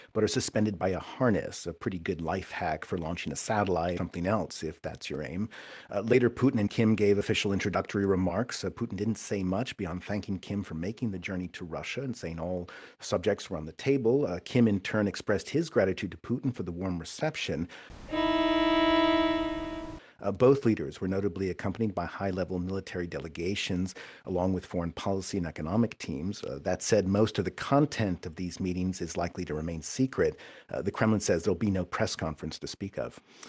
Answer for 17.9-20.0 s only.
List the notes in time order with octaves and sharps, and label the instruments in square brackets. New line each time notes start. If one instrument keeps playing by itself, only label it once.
[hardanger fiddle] D#4 E4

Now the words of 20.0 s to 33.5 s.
Uh, both leaders were notably accompanied by high level military delegations, along with foreign policy and economic teams. Uh, that said, most of the content of these meetings is likely to remain secret. Uh, the Kremlin says there'll be no press conference to speak of.